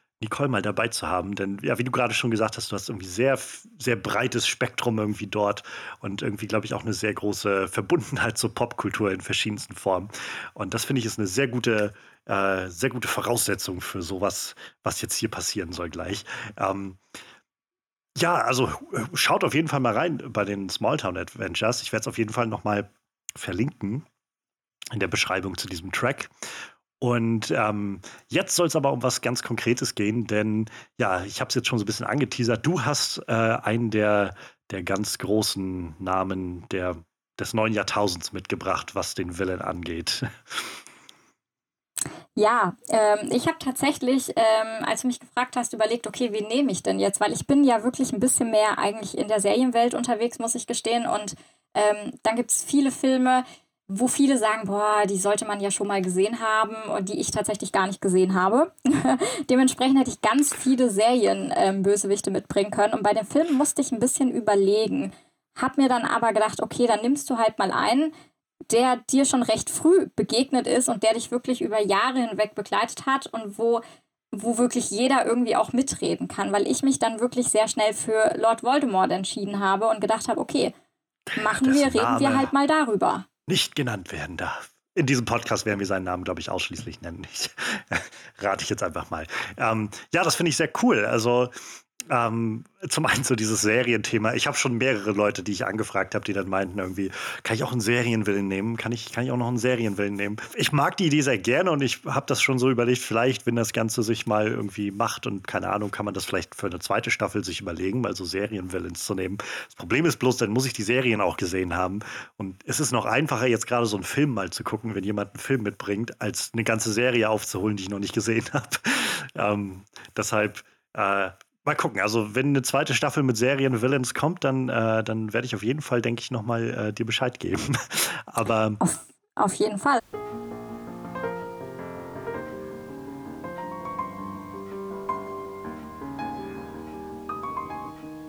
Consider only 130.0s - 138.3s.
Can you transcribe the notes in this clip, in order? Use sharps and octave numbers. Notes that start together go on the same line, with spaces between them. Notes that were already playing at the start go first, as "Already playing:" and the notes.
A#1 G#4
A#2
A#1
A#2
F3
F3
C5
F3 A#4
F3
C3
F2
F3
C3
A#4
D#2 C5
G3
D#2
C#3
C#3
D#2
F3 C5
G2 A#5
C#6
G1
C#6
G1 C6
G2
G1
G3
G3
G1
G1 C6
G3
G1
D#2
D#2
C#3
D#2 G#5
G3
D#2
D#2
G3
D#2
F1 D#6
D#3 C#6
C6
D#3 G#5
D#3
D#3